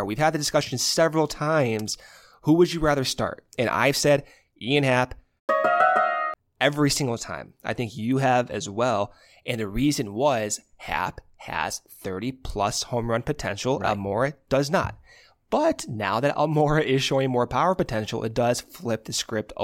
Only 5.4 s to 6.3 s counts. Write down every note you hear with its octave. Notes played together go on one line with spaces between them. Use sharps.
C#5 D#5
D#5 F5
E5 F#5
D#5 F5